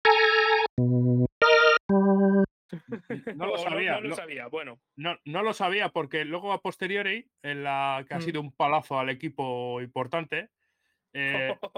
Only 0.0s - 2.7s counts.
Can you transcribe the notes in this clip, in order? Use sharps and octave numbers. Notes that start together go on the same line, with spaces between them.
A4 G#5 A#5
B2
A#4 D#5 F6
G3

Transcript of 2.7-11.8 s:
No lo sabía. No, lo sabía, bueno. No, no lo sabía porque luego a posteriori, en la que ha mm. sido un palazo al equipo importante, eh,